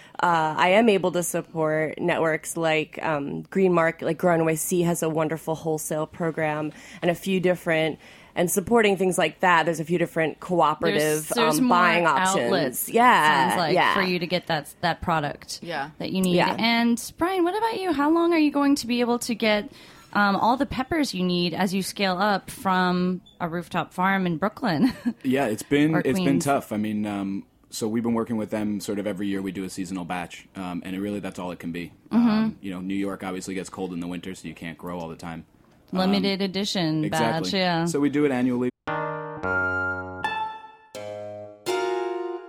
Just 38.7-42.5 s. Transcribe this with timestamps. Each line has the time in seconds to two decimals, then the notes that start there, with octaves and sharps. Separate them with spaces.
38.87 D#3 D4
39.43 F#2 F6
40.24 A4 A5
40.95 G#2
41.66 F4 F#4 G#4 A#4 F5 F#5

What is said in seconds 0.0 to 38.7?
Uh, I am able to support networks like um, Green Market, like Grow NYC has a wonderful wholesale program, and a few different. And supporting things like that, there's a few different cooperative there's, there's um, more buying options. outlets. Yeah, sounds like yeah. for you to get that that product. Yeah. that you need. Yeah. And Brian, what about you? How long are you going to be able to get um, all the peppers you need as you scale up from a rooftop farm in Brooklyn? Yeah, it's been it's been tough. I mean, um, so we've been working with them sort of every year. We do a seasonal batch, um, and it really that's all it can be. Mm-hmm. Um, you know, New York obviously gets cold in the winter, so you can't grow all the time. Limited edition Exactly. batch. Yeah. So we do it annually.